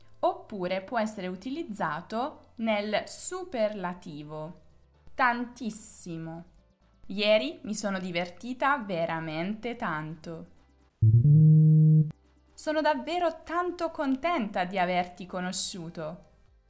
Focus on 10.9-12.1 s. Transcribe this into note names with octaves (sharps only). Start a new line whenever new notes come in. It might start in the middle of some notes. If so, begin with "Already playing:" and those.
A2
A#2
D3
D#3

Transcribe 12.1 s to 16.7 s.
Sono davvero tanto contenta di averti conosciuto.